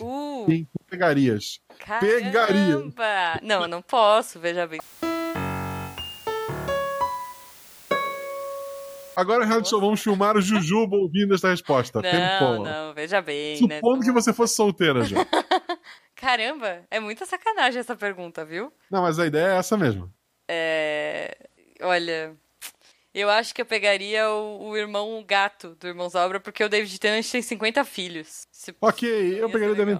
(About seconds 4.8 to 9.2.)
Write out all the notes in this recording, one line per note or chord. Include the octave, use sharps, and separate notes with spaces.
E4
F#1
F7
A4
D1
C#5
B5
C#5